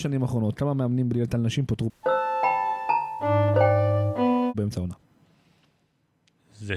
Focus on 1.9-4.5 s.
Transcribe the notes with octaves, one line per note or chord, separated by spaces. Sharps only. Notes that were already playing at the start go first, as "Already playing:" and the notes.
C5 A5 E6
G5 B5
A5 A#5
G#2 D4
C5 D5 G5
B3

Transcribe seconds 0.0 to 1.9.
שנים האחרונות, כמה מאמנים בליגת על נשים פוטרו